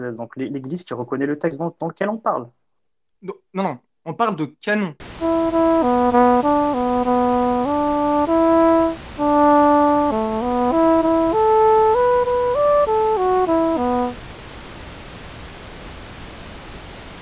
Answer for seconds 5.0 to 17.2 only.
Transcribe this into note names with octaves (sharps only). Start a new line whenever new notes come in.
E4
E4
B3
B3
D4
B3
B3
D4
E4
D4
A3
B3
E4
E4
A4
B4
B4
D5
A4
F#4
E4
B3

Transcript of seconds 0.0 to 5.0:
Donc, l'É- l'Église qui reconnaît le texte dans, lequel on parle. Non, non. On parle de canon.